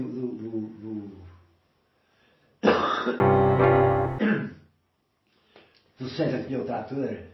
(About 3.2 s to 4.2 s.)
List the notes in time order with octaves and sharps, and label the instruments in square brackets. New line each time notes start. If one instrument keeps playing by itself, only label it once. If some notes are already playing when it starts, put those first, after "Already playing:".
Already playing: [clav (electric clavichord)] G2 G3 C#4 F4 [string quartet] C3
[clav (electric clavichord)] G2 G3 C#4 F4